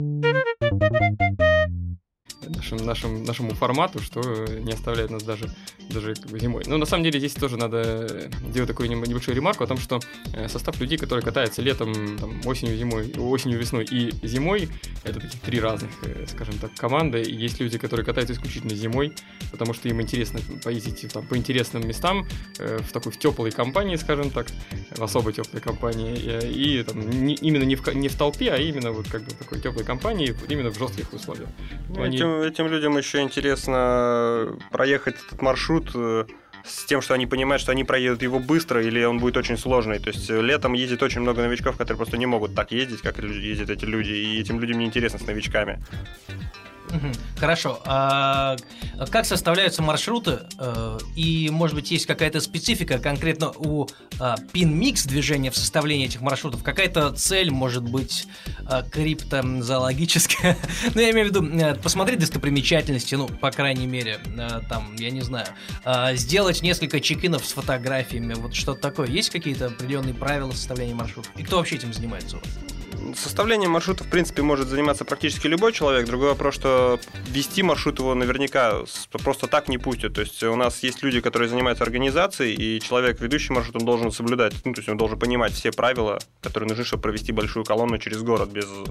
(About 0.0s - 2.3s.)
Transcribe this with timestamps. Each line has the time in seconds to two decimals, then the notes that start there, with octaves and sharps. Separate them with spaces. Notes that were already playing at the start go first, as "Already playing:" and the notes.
Already playing: D3
0.23 A#4
0.33 C5
0.45 A#4
0.61 A#2 D5
0.71 G2
0.81 G#2 D#5
0.91 A#2
0.93 D#5
1.00 G#2 F5
1.20 G2 F5
1.39 F2 D#5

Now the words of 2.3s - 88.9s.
нашим, нашим, нашему формату, что не оставляют нас даже, даже зимой. Но на самом деле здесь тоже надо делать такую небольшую ремарку о том, что э, состав людей, которые катаются летом, там, осенью, зимой, осенью, весной и зимой, это таких три разных, э, скажем так, команды. И есть люди, которые катаются исключительно зимой, потому что им интересно поездить там, по интересным местам, э, в такой в теплой компании, скажем так, в особо теплой компании, и там, не, именно не в, не в толпе, а именно вот как бы такой теплой компании, именно в жестких условиях. Ну, они... этим, этим людям еще интересно проехать этот маршрут э, с тем, что они понимают, что они проедут его быстро или он будет очень сложный. То есть э, летом ездит очень много новичков, которые просто не могут так ездить, как ездят эти люди, и этим людям не интересно с новичками. Хорошо. А как составляются маршруты? Э, и, может быть, есть какая-то специфика конкретно у пин-микс движения в составлении этих маршрутов? Какая-то цель, может быть, а, криптозоологическая? ну, я имею в виду э, посмотреть достопримечательности, ну, по крайней мере, э, там, я не знаю, а, сделать несколько чекинов с фотографиями, вот что-то такое. Есть какие-то определенные правила составления маршрутов? И кто вообще этим занимается у вас? Составлением маршрута, в принципе, может заниматься практически любой человек. Другой вопрос, что вести маршрут его наверняка просто так не пустят. То есть у нас есть люди, которые занимаются организацией, и человек, ведущий маршрут, он должен соблюдать, ну, то есть он должен понимать все правила, которые нужны, чтобы провести большую колонну через город без